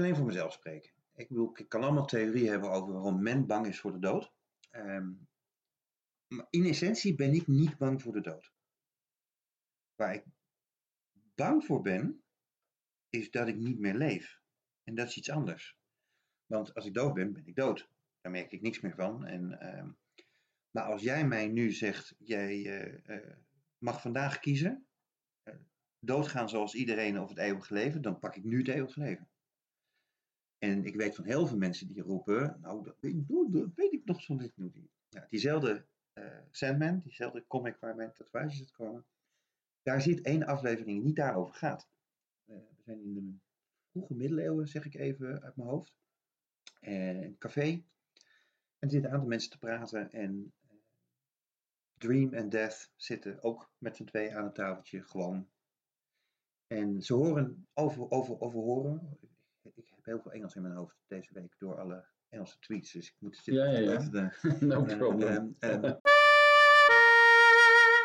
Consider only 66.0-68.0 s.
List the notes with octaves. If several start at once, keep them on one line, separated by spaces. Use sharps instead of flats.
D5
A#4